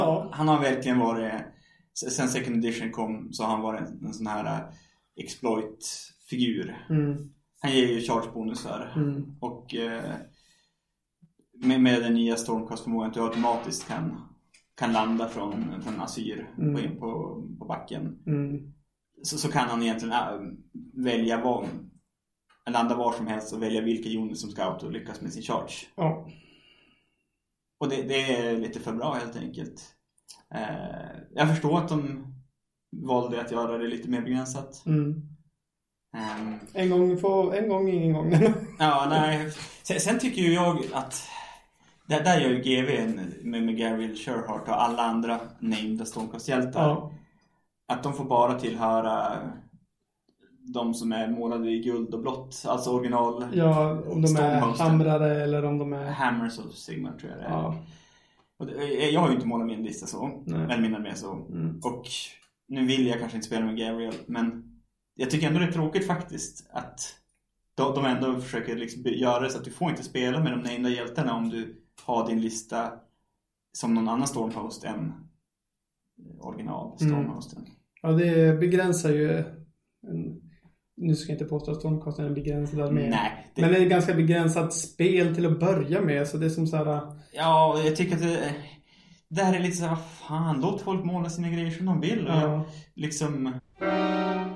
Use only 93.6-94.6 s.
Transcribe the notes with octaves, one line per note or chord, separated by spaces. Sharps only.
F#3 G3 D#4 E4 F#4 G4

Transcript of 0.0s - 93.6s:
har, han har verkligen varit, sen second edition kom så har han varit en, en sån här eh, exploit-figur. mm, Han ger ju charge-bonusar. mm, Och eh, med, med den nya Stormcast-förmågan att du automatiskt kan, kan landa från, från Asyr Mm. på, på, på backen. mm, Så, så kan han egentligen äh, välja var, landa var som helst och välja vilka units som ska auto lyckas med sin charge. ja. Och det, det är lite för bra helt enkelt. Eh, jag förstår att de valde att göra det lite mer begränsat. Mm. Ehm, En gång, få, en gång, ingen gång. ja, nej. Sen, sen tycker ju jag att där, där gör ju GV en- med, med Gary Sherhart och alla andra named Stormcast-hjältar. ja. Att de får bara tillhöra de som är målade i guld och blått. Alltså original ja, om de är hamrare eller om de är... Hammers of Sigmar tror jag det är. Ja. Och det, jag har ju inte målat min lista så. Nej. Eller min armé så. Mm. Och nu vill jag kanske inte spela med Gabriel, men jag tycker ändå det är tråkigt faktiskt att de, de ändå försöker liksom göra det så att du får inte spela med de nämnda hjältarna om du har din lista som någon annan Stormhost än original Mm. Stormhosten. ja, det begränsar ju... En, nu ska jag inte påstå att Stormcasten är en begränsad armé. Nej, det, Men det är ett ganska begränsat spel till att börja med. Så det är som så här... ja, jag tycker att det, det här är lite så här, vad fan, låt folk måla sina grejer som de vill. Jag, Ja, liksom